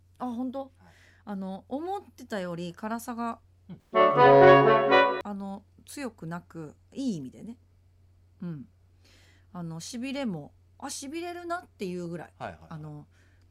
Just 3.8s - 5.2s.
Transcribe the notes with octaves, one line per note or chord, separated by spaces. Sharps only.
F#3 A3 D4
D3
C#3 B3
F#4 C#5
A3
C#4 F#4 B4 D5